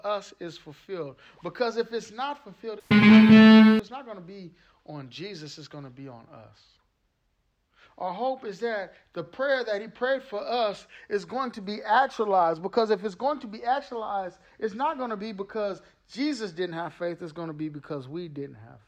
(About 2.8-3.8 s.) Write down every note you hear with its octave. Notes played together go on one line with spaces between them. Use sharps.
G#3
G#3
A3
A3